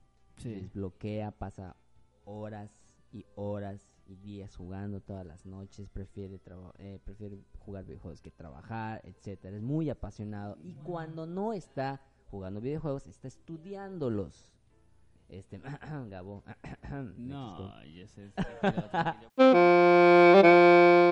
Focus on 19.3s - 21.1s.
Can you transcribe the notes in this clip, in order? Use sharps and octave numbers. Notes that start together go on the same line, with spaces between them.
C4
F3
G3
F3